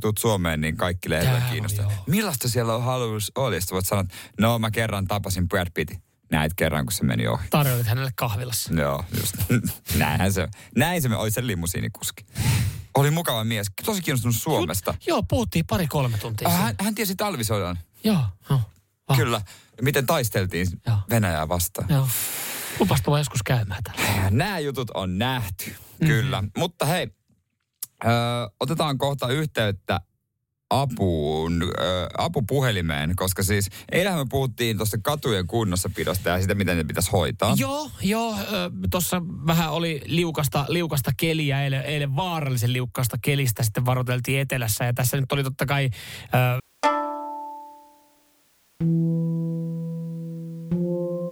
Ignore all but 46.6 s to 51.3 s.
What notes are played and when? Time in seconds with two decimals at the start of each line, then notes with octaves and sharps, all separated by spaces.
46.83 D4 E4
48.81 E3
50.71 F3